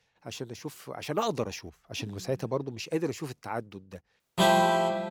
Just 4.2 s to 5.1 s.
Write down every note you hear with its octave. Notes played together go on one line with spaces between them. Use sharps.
F3 G3 A3 E4 G4 C5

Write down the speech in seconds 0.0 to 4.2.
عشان أشوف عشان أقدر أشوف عشان ساعتها برضو مش قادر أشوف التعدد ده.